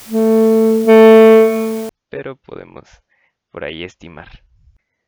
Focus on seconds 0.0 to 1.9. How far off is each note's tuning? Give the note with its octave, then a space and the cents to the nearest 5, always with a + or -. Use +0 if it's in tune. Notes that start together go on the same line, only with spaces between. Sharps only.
A3 +15
A3 +15